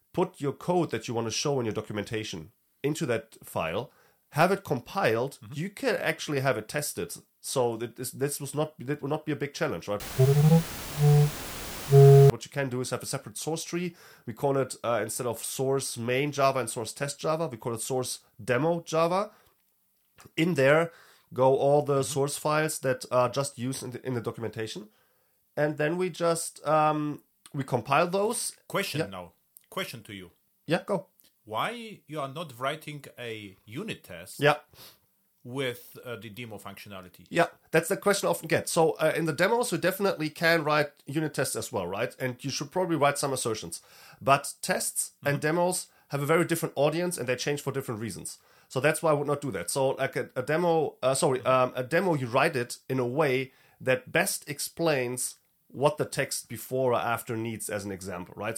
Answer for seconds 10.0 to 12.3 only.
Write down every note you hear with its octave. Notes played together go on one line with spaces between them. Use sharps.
C3
C#3
D3
D#3
E3
D3
C#3